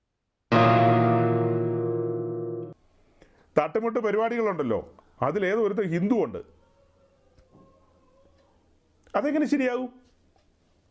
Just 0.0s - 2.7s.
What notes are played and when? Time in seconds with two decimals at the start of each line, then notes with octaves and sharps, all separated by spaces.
0.52 A#2 D#3 E3 F#3 A#3